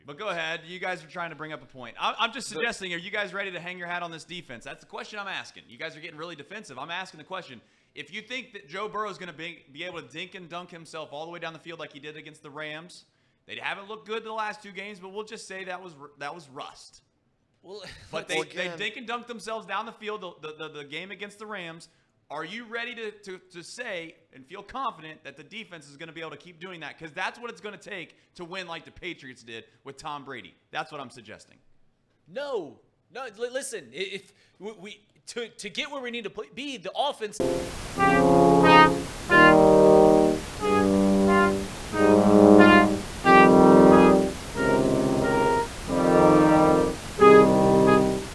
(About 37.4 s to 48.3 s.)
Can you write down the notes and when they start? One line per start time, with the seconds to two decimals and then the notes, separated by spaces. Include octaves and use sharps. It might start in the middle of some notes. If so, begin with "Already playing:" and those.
Already playing: C#2 C3 F3
37.98 F2 C#3 F3 G4
38.64 D#4
39.29 D#2 D#3 G3 F4
40.61 G2 G3 G#4
41.27 F4
41.93 G#2 G3 D#4
42.59 F4
43.25 F2 D#3 G3 G4
43.90 G#4
44.56 C#2 C3 D#3 A#4
45.23 A#4
45.88 F2 D#3 G3
47.20 C2 C3 D#3 G3 G#4
47.86 G#4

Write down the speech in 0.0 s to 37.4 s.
But go ahead. You guys are trying to bring up a point. I- I'm just suggesting, are you guys ready to hang your hat on this defense? That's the question I'm asking. You guys are getting really defensive. I'm asking the question. If you think that Joe Burrow is going to be, be able to dink and dunk himself all the way down the field like he did against the Rams, they haven't looked good the last two games, but we'll just say that was that was rust. Well, But they, Well, they dink and dunk themselves down the field the, the, the, the game against the Rams. Are you ready to, to, to say and feel confident that the defense is going to be able to keep doing that? Because that's what it's going to take to win like the Patriots did with Tom Brady. That's what I'm suggesting. No, no. li- Listen, if we to to get where we need to play, be, the offense